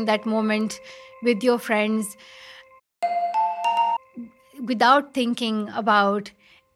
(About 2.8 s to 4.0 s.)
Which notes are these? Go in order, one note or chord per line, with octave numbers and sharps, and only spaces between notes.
F5
A5
A#5
A#5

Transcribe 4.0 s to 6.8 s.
without thinking about